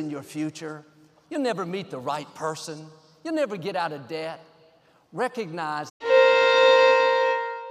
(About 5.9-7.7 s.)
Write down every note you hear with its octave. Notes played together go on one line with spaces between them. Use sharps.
A#4 C5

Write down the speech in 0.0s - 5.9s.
in your future, you'll never meet the right person, you'll never get out of debt, recognize